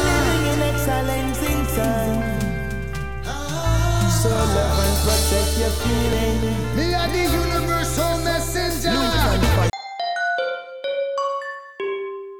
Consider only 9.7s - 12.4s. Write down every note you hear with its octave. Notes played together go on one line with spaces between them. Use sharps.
G5
F5
F#6
C5
C#5
C#6
A6
G4